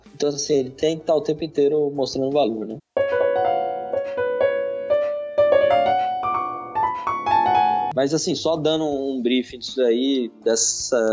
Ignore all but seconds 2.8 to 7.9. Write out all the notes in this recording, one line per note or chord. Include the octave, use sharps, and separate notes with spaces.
C#5
B4
C#5
F#5
F5
C#5
B4
C#5
D5
D5
C#5
D5
F5
F#5
D6
C#6
A5
B5
C#6
G#5
A5
F#5
G#5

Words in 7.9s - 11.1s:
Mas, assim, só dando um briefing disso aí, dessa,